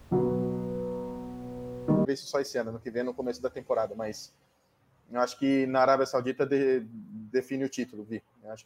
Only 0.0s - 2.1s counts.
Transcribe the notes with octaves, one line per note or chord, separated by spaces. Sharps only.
B2 F#3 B3
D#3 G3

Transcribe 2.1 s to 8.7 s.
ver isso só esse ano, no que vem no começo da temporada, mas eu acho que na Arábia Saudita de, define o título, Vi. Eu acho